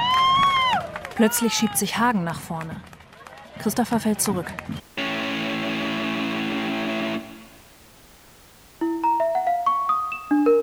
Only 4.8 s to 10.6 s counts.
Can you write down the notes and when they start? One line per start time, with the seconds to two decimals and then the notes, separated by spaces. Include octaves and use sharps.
4.98 A2 C#4
8.81 E4
9.04 A#5
9.20 E5
9.35 F#5
9.47 F5
9.66 C#6
9.89 D#6
10.12 E7
10.31 D4
10.46 A#4